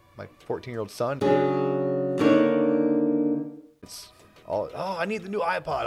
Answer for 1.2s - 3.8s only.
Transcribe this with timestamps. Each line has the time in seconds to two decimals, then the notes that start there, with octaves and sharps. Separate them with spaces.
1.21 C#3 F#3 D4 G#4
2.19 D3 D#3 A#3 D4 D#4 C#5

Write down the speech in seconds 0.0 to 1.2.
my fourteen year old son.